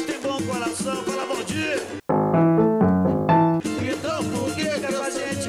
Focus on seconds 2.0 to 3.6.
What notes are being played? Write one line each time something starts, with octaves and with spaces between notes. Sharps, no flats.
G#1
E3
A3
F#2
G#1
E3 A5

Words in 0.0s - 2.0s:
tem bom coração, fala Valdir.